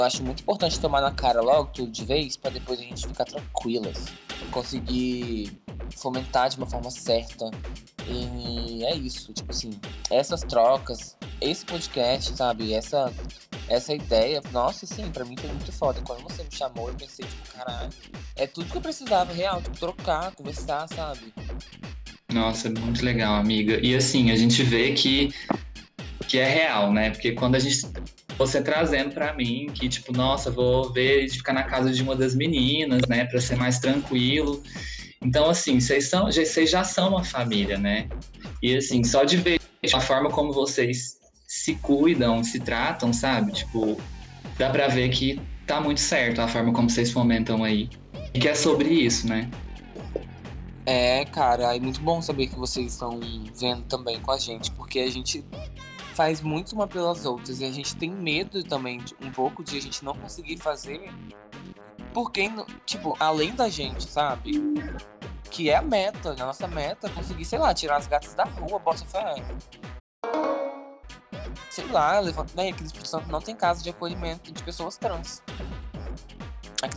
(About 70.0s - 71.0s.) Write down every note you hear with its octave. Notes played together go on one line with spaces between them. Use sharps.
A#3
D#4
C#4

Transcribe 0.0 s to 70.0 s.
acho muito importante tomar na cara logo, tudo de vez, pra depois a gente ficar tranquilas. Conseguir fomentar de uma forma certa. E é isso, tipo assim, essas trocas, esse podcast, sabe? Essa, essa ideia, nossa, sim, pra mim foi muito foda. Quando você me chamou, eu pensei, tipo, caralho, é tudo que eu precisava, real, tipo, trocar, conversar, sabe? Nossa, muito legal, amiga. E assim, a gente vê que, que é real, né? Porque quando a gente. Você trazendo pra mim que, tipo, nossa, vou ver de ficar na casa de uma das meninas, né? Pra ser mais tranquilo. Então, assim, vocês são, vocês já são uma família, né? E assim, só de ver a forma como vocês se cuidam, se tratam, sabe? Tipo, dá pra ver que tá muito certo a forma como vocês fomentam aí. E que é sobre isso, né? É, cara, é muito bom saber que vocês estão vendo também com a gente, porque a gente faz muito uma pelas outras e a gente tem medo também de, um pouco de a gente não conseguir fazer porque, tipo, além da gente, sabe? Que é a meta, a nossa meta, conseguir, sei lá, tirar as gatas da rua, bota fé.